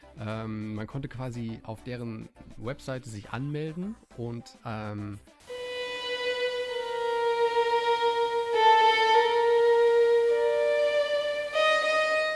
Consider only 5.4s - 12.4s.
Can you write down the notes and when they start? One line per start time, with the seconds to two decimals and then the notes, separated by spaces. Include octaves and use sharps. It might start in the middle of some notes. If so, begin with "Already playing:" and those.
5.54 B4
6.74 A#4
8.54 A4
8.84 A4
9.14 A#4
10.34 D5
11.54 D#5
11.85 D#5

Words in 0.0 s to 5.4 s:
ähm, man konnte quasi auf deren Webseite sich anmelden und ähm,